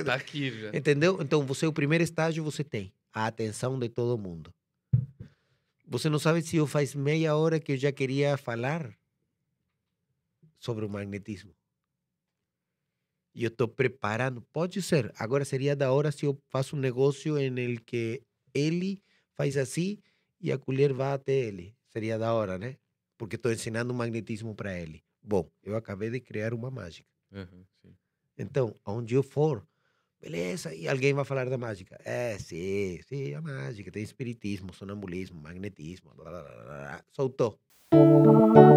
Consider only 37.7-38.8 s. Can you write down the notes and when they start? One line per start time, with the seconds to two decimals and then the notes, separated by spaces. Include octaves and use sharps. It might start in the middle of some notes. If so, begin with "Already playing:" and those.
37.92 D3 E4
38.25 A3
38.55 D3 F#4